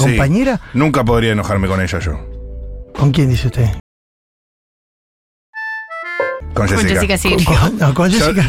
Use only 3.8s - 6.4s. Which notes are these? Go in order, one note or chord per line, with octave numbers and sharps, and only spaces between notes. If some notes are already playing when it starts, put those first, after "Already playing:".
A5
E5
F4
C5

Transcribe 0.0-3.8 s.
compañera. Nunca podría enojarme con ella yo. ¿Con quién dice usted?